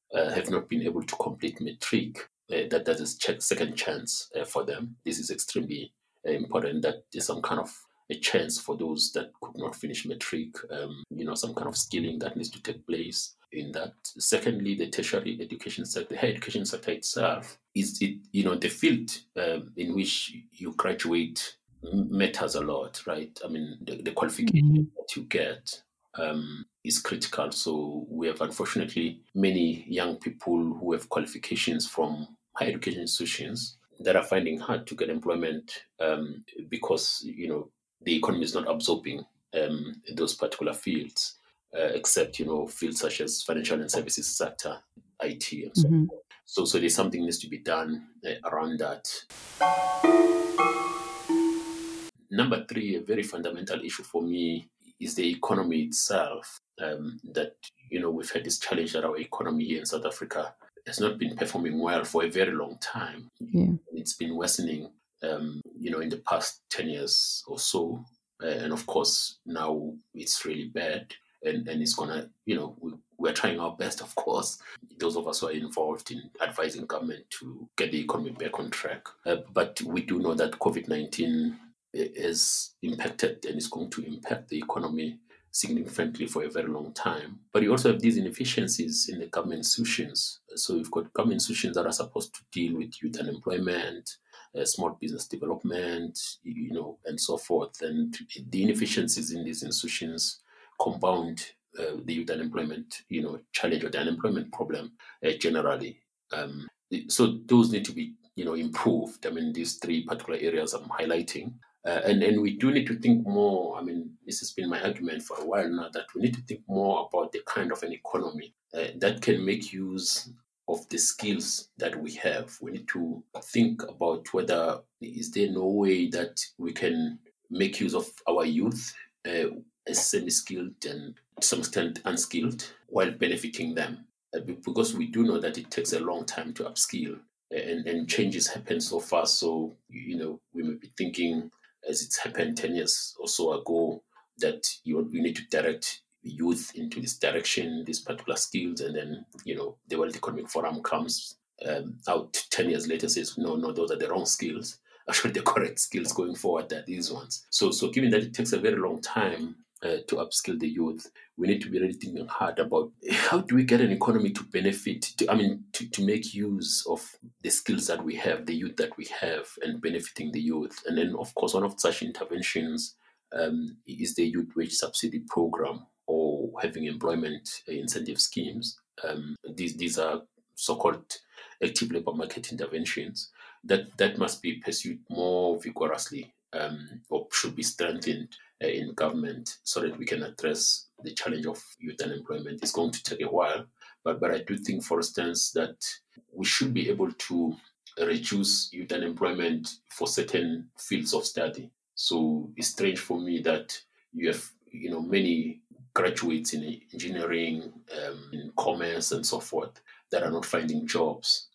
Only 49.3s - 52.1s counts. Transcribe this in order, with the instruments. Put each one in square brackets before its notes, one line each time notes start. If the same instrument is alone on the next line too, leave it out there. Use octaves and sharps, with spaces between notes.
[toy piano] C#5 F#5 A5 C#6
E4 F4 A4 E5
A#4 G5 C#6 D6
E4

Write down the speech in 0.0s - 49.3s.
uh, have not been able to complete matric, uh, that that is check, second chance uh, for them. This is extremely uh, important. That there's some kind of a chance for those that could not finish matric, Um, you know, some kind of skilling that needs to take place in that. Secondly, the tertiary education sector, the higher education sector itself, is it you know the field um, in which you graduate matters a lot, right? I mean, the, the qualification mm-hmm. that you get um, is critical. So we have unfortunately many young people who have qualifications from higher education institutions that are finding hard to get employment um, because you know the economy is not absorbing um, those particular fields, uh, except you know fields such as financial and services sector, IT, and so mm-hmm. So, so there's something needs to be done uh, around that.